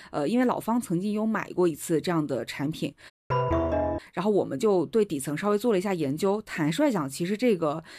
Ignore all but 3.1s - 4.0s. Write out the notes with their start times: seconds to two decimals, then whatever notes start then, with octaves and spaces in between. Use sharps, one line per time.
3.30 C3 B4 C5 B5
3.51 E2 E4 E5 C#6
3.72 D4 D#5